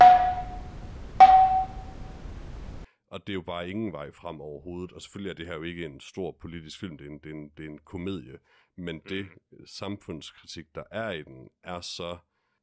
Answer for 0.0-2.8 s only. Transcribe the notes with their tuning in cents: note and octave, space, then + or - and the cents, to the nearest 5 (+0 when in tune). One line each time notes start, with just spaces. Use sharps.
F#5 -20
F#5 +35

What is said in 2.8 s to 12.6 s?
Og det er jo bare ingen vej frem overhovedet. Og selvfølgelig er det her jo ikke en stor politisk film, det er en, det er en, det er en komedie. Men det mm. samfundskritik, der er i den, er så